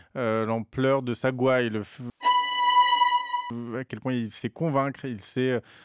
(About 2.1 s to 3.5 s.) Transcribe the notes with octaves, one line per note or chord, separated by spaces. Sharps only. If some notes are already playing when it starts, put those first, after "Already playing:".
B5